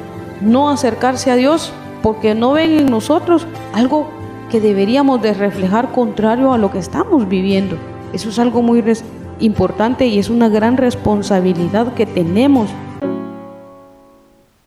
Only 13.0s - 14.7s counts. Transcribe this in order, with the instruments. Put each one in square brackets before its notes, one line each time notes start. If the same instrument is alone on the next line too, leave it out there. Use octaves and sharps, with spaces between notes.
[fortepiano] A2 F#3 C#4